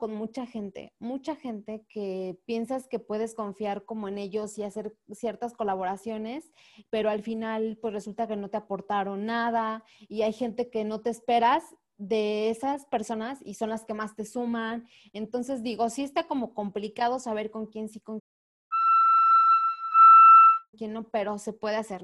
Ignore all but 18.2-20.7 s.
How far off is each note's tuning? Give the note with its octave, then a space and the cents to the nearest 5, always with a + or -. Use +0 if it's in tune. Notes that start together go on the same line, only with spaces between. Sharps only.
E6 +25
E6 +20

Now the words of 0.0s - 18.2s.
con mucha gente, mucha gente que piensas que puedes confiar como en ellos y hacer ciertas colaboraciones, pero al final pues resulta que no te aportaron nada y hay gente que no te esperas de esas personas y son las que más te suman. Entonces digo, sí está como complicado saber con quién sí, con